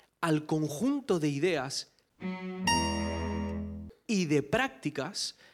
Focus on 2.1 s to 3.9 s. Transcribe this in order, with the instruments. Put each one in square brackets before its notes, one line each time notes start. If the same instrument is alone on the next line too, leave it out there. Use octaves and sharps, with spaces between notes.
[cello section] F#3
[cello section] E2 G#3 [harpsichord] A#5